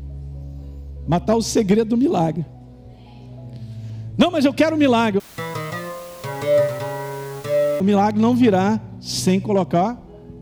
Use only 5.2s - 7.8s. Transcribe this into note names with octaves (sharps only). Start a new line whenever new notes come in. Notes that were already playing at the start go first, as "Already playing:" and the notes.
E3
D#3
F3
C#3
D3
C#3
C3
C#3
D3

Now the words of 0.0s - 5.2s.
Matar o segredo do milagre. Não, mas eu quero um milagre.